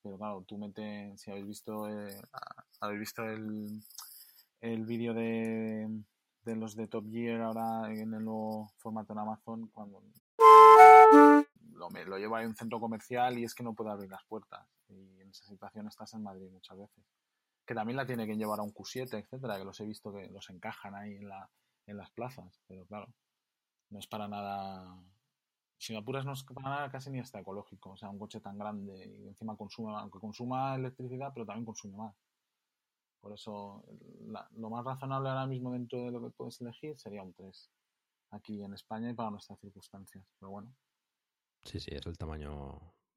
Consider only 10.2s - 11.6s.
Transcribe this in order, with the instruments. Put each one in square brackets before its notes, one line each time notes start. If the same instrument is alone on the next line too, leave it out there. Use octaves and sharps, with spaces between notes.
[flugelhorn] A4 [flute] C6
[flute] F#5
D4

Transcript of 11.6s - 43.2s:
lo, me- lo lleva a un centro comercial y es que no puede abrir las puertas. Y en esa situación estás en Madrid muchas veces. Que también la tiene que llevar a un Q7, etcétera, que los he visto que los encajan ahí en, la, en las plazas. Pero claro, no es para nada. Si apuras, no es para nada casi ni hasta ecológico. O sea, un coche tan grande y encima consume, aunque consuma electricidad, pero también consume más. Por eso, la- lo más razonable ahora mismo dentro de lo que puedes elegir sería un 3. Aquí en España y para nuestras circunstancias. Pero bueno, Sí, sí, es el tamaño